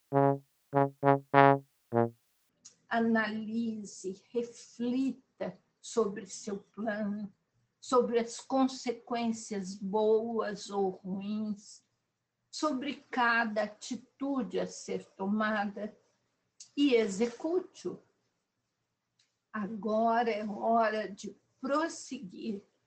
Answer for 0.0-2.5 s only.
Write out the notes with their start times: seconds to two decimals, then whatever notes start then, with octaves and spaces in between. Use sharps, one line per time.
0.12 C#3
0.74 C#3
1.03 C#3
1.33 C#3
1.93 A#2